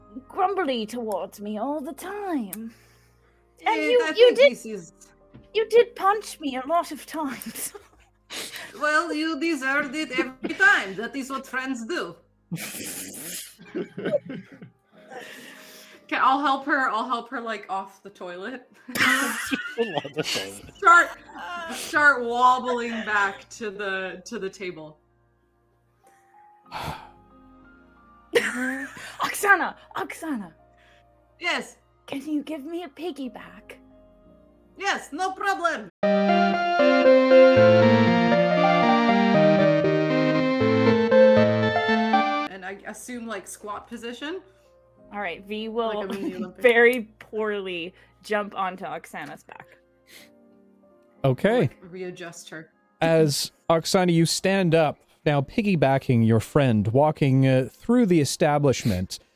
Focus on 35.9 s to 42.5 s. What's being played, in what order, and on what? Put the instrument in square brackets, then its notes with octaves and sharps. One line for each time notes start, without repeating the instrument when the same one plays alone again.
[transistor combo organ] G3 [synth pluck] D#5
[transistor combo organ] F4 [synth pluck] F5
[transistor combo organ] F4 [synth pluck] F5
[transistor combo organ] C4 [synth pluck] D5
[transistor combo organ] C4 [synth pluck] C5
[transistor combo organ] F4 [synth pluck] C5
[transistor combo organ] A2 [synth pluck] C5
[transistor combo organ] A#3
F3
[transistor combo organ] F3 [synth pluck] D5
[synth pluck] D#5
[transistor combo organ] D4
[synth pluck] G5
F5
[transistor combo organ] A#3
[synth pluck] G5
[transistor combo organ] G3 [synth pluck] F5
[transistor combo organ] D#3 [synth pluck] D#5
[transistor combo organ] D#3 [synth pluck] D5
[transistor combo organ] D#3 [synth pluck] G4
[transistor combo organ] C4
C4
[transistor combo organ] A2 [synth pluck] A4
[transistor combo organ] A3 [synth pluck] A#4
[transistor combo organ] A3 [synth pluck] C5
[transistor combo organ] A2 [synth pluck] D#5
[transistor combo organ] A4
[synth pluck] F5
[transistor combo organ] A3
[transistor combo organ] D4 [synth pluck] G5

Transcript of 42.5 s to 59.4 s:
And I assume like squat position. All right, V will Like a mini Olympic. very poorly jump onto Oksana's back. Okay. Like, readjust her. As Oksana, you stand up, now piggybacking your friend, walking uh, through the establishment.